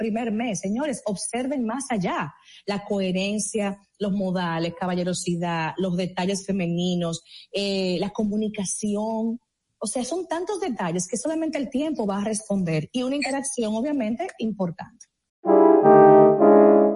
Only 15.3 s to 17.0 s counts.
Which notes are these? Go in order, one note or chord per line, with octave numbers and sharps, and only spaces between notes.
G3 D4 E4 F4 G4 G#4
D3 D#3 A3 D#4 G4
G#3 C#4 D4 E4 F4 G#4